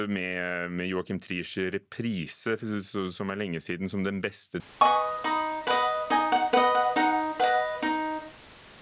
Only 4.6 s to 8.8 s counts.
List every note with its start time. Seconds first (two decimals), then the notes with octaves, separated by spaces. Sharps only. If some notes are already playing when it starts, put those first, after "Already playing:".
4.81 B4 D#5 G#5 C#6
5.24 D#4 B5 D#6
5.67 B4 D#5 F#5 B5
6.10 D#4 D#5 G#5
6.32 F#5
6.53 B4 F#5
6.57 D#5
6.75 F#5
6.96 D#4 F#5
7.40 B4 D#5 F#5 B5
7.82 D#4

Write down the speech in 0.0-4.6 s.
med, med Joachim Triers reprise, som er lenge siden, som den beste